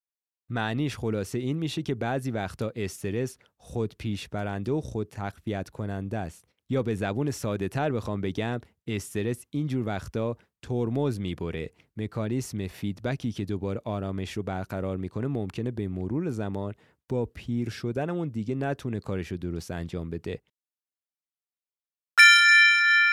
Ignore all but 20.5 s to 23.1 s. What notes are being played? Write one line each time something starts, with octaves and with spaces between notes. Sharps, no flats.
F6 A6 D7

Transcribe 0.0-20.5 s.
معنیش خلاصه این میشه که بعضی وقتا استرس خود پیش برنده و خود تقویت کننده است. یا به زبون ساده تر بخوام بگم استرس اینجور وقتا ترمز می‌بره. مکانیسم فیدبکی که دوباره آرامش رو برقرار می‌کنه ممکنه به مرور زمان با پیر شدنمون دیگه نتونه کارش درست انجام بده.